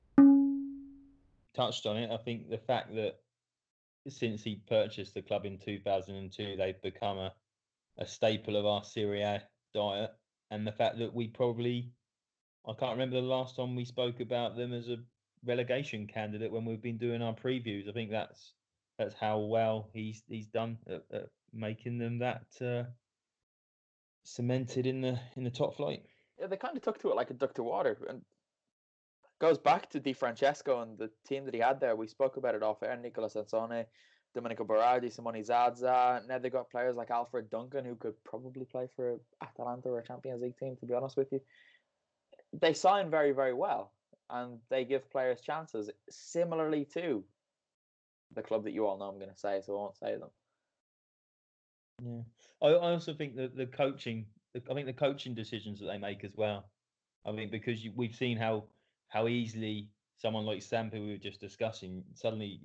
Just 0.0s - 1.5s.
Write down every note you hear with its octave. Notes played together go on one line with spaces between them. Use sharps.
C#4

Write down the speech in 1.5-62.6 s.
touched on it. I think the fact that since he purchased the club in 2002, they've become a, a staple of our Serie A diet. And the fact that we probably, I can't remember the last time we spoke about them as a relegation candidate when we've been doing our previews. I think that's that's how well he's he's done at, at making them that uh, cemented in the in the top flight. Yeah, they kind of took to it like a duck to water, and goes back to Di Francesco and the team that he had there. We spoke about it off air. Nicola Sansone, Domenico Berardi, Simone Zaza. Now they got players like Alfred Duncan who could probably play for Atalanta or a Champions League team. To be honest with you, they sign very very well and they give players chances. Similarly to the club that you all know, I'm going to say, so I won't say them. Yeah, I, also think that the coaching, I think the coaching decisions that they make as well. I mean, because you, we've seen how how easily someone like Samp, who we were just discussing, suddenly